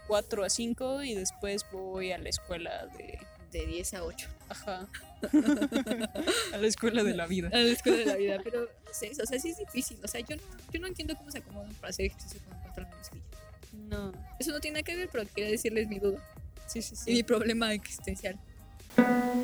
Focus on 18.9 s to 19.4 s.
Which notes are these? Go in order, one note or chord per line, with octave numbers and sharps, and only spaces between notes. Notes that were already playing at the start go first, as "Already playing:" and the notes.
B3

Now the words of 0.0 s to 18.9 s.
4 a 5 y después voy a la escuela de... De 10 a 8. Ajá. a la escuela de la vida. a la escuela de la vida, pero no sé, o sea, sí es difícil. O sea, yo no, yo no entiendo cómo se acomodan para hacer ejercicio con de mezclilla. No. Eso no tiene nada que ver, pero quería decirles mi duda Sí, sí, y mi sí. problema existencial.